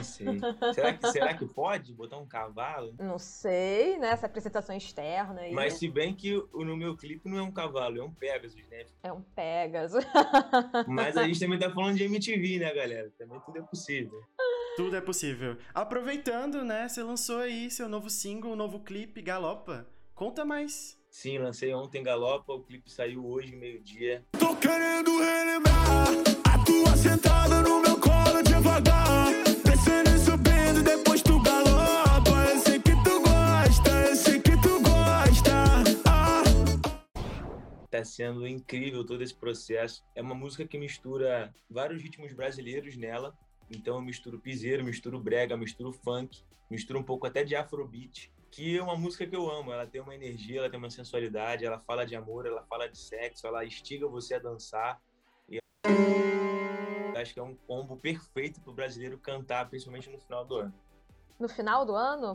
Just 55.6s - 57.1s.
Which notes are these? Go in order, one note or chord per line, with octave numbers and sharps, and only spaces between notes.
G3 G#3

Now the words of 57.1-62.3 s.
acho que é um combo perfeito pro brasileiro cantar, principalmente no final do ano. No final do ano?